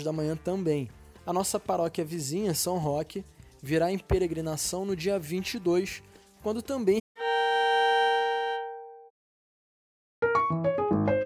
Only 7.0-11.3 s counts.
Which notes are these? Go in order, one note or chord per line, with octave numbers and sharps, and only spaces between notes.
A#4 G5
A#4
C#6
E3
C#5
G#4
G#1
C5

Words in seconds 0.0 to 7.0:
da manhã também. A nossa paróquia vizinha, São Roque, virá em peregrinação no dia 22, quando também